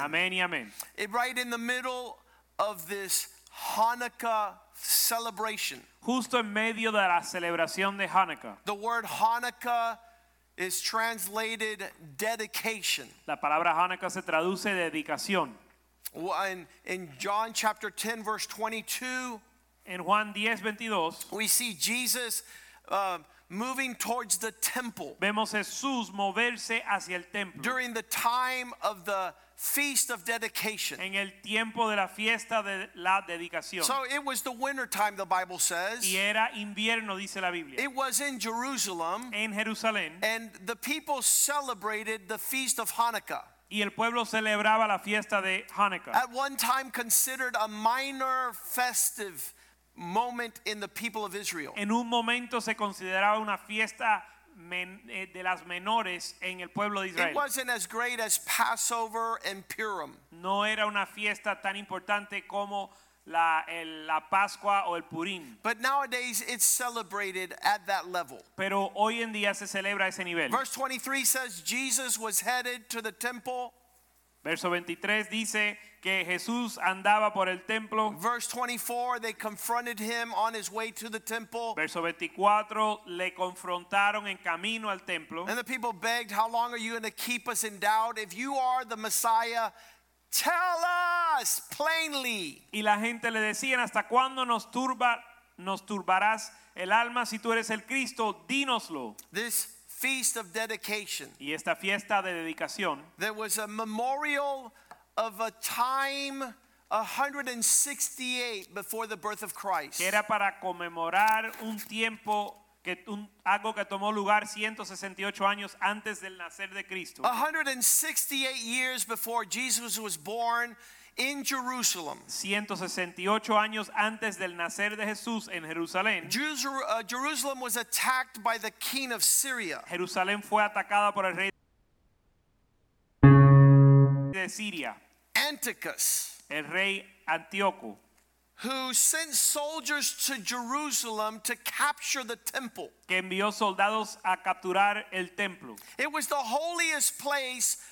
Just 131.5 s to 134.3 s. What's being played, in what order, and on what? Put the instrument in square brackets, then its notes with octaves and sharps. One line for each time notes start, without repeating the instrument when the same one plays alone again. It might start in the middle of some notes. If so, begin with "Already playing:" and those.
[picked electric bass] C#3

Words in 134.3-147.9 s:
de Siria, Antiochus, el rey Antíoco, who sent soldiers to Jerusalem to capture the temple. que envió soldados a capturar el templo. It was the holiest place